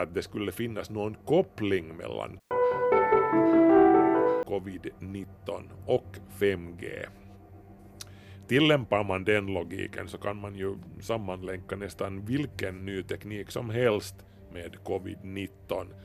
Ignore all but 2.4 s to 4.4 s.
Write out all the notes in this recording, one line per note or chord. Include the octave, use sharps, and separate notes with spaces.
B4
B4
A4
A4
E4
E4
G4
F#4
A4
B4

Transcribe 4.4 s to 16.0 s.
covid-19 och 5G. Tillämpar man den logiken så kan man ju sammanlänka nästan vilken ny teknik som helst med covid-19.